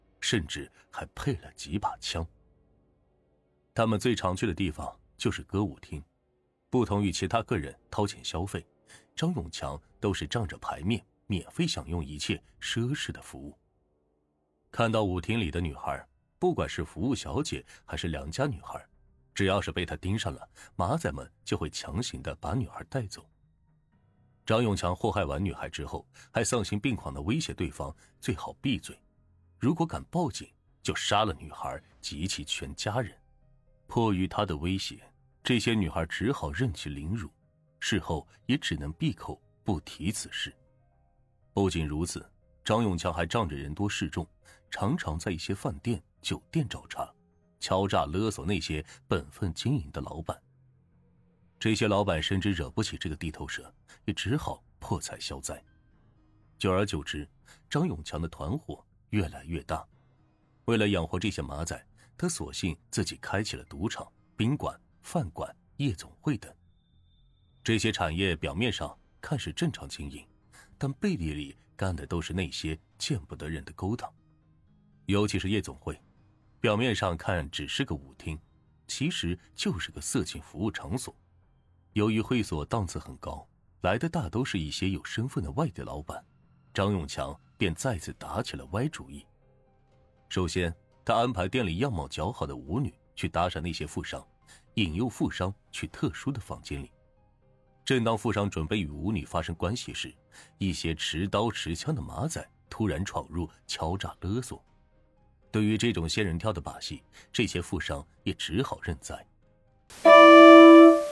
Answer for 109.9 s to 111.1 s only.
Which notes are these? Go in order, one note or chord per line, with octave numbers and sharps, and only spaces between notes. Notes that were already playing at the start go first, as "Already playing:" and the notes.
E4 D5